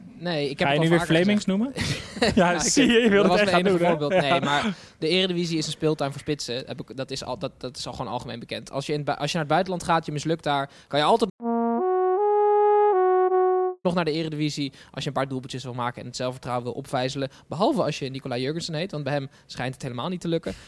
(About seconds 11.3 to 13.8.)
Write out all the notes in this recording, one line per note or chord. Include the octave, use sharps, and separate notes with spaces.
A#3
F#4
G#4
F#4
F#4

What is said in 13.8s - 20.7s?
nog naar de Eredivisie als je een paar doelpuntjes wil maken en het zelfvertrouwen wil opvijzelen. Behalve als je Nicola Jurgensen heet, want bij hem schijnt het helemaal niet te lukken.